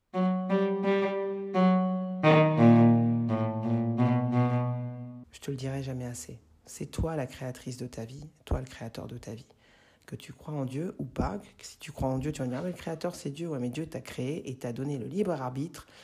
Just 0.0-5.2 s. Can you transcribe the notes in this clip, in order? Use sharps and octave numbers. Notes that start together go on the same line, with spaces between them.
F#3
G3
G3
F#3
D#3
A#2
A2
A#2
B2
B2